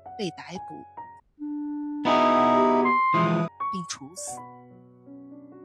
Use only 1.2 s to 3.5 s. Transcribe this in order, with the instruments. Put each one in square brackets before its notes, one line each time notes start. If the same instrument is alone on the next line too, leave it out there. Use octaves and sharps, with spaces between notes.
[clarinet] D4
[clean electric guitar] B3 F#4 G#4 [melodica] D#4 E4
[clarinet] G4
C6
[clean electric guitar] E3 F3 G#3 [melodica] E4 B4 D#6